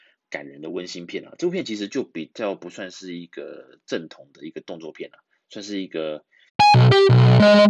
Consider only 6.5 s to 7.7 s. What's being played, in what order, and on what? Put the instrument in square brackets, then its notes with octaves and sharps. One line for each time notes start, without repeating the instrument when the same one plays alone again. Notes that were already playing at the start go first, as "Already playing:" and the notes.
[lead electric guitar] G#5
B1
G4
B1
G#3 D#5